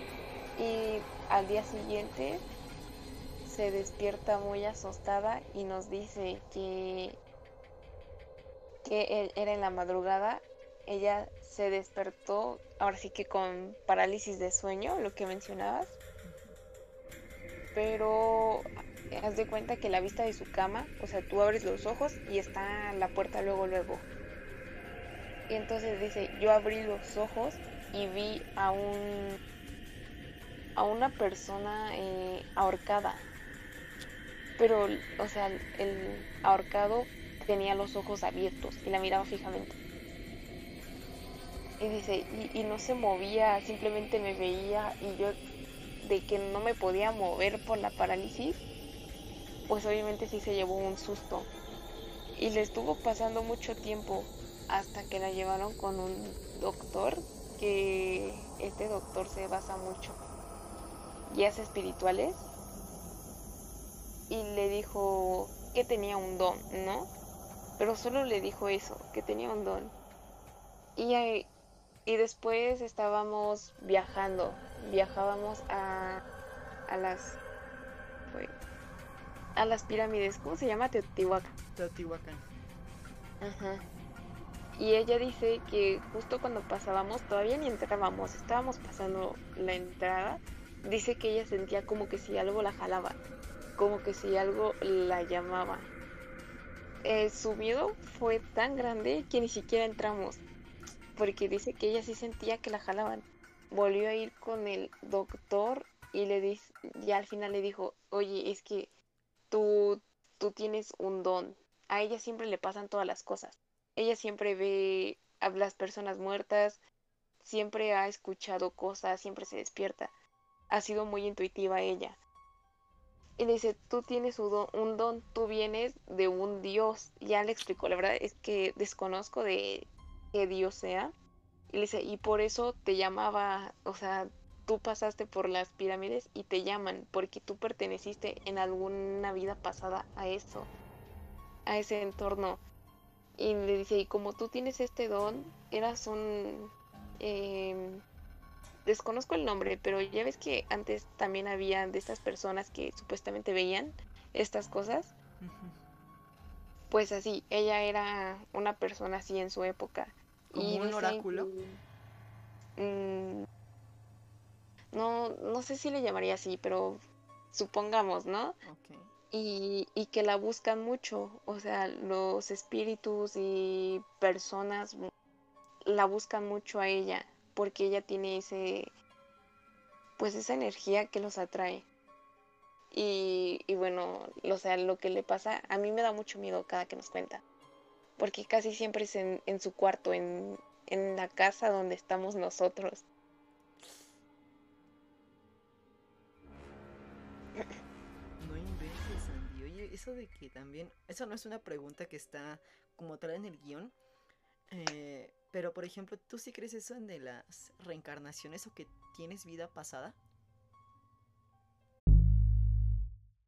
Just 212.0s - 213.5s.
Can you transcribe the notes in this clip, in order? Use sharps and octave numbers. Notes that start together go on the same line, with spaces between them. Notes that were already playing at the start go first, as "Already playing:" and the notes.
G#1